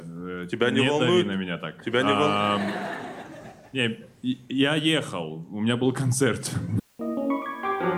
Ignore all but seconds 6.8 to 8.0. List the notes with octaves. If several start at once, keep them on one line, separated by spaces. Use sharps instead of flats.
A#3 E4 D#5
C#4
B5 C#6
D6 G#6
G4 C6 D6 G#6
F3 F#3